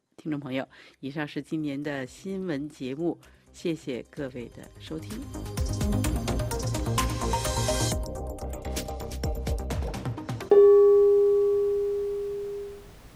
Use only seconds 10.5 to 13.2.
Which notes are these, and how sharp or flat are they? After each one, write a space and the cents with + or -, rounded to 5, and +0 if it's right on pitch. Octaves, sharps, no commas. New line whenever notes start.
G#4 -45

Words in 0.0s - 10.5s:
听众朋友，以上是今年的新闻节目，谢谢各位的收听。